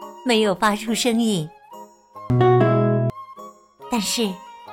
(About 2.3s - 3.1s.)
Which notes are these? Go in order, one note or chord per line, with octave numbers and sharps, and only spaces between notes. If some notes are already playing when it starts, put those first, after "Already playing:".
Already playing: B2
F#4
G#3 E4